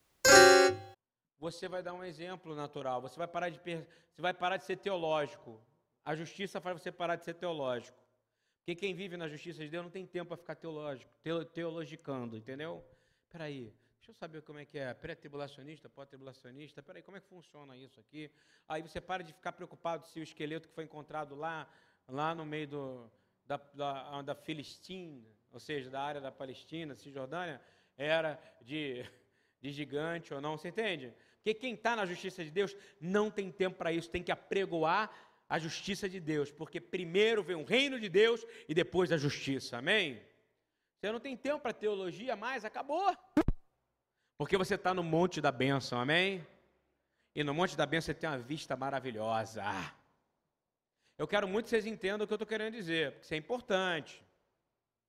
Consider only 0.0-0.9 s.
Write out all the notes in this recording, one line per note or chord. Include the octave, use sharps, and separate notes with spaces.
C#4 F#4 G4 C5